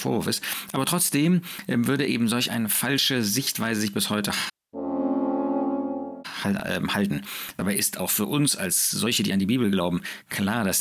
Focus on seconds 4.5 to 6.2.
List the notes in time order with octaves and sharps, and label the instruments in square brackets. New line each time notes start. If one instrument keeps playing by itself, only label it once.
[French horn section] F2 A3 C4 C#4